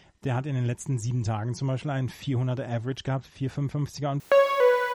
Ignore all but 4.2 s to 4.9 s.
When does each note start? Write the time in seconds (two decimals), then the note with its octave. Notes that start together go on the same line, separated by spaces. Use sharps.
4.32 C#5
4.60 B4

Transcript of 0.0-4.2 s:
der hat in den letzten sieben Tagen zum Beispiel einen 400er Average gehabt, 455er on